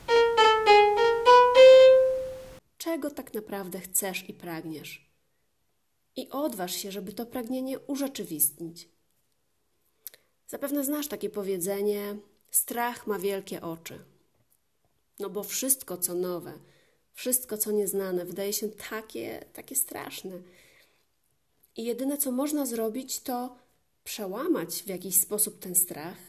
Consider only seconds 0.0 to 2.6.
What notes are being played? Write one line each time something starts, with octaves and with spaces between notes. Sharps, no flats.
A#4
A4
G#4
A#4
B4
C5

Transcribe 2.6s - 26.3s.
czego tak naprawdę chcesz i pragniesz. I odważ się, żeby to pragnienie urzeczywistnić. Zapewne znasz takie powiedzenie: strach ma wielkie oczy. No bo wszystko, co nowe, wszystko, co nieznane, wydaje się takie, takie straszne. I jedyne, co można zrobić, to przełamać w jakiś sposób ten strach